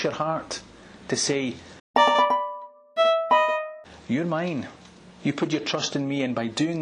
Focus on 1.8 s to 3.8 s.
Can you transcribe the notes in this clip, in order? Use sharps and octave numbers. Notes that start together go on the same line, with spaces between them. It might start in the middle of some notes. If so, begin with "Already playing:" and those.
D5 A#5
A#5
B5
B5
E5
D#5 B5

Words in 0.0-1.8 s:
your heart to say,